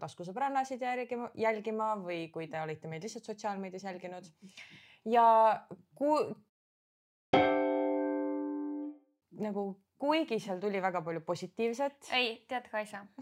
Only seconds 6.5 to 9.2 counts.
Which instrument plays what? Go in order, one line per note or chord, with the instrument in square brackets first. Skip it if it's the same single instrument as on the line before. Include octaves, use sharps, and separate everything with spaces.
[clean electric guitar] D4 G4 C5 E5 F#5 G5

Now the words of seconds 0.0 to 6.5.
taskusõbrannasid jälgima, jälgima või kui te olite meid lihtsalt sotsiaalmeedias jälginud. ja kui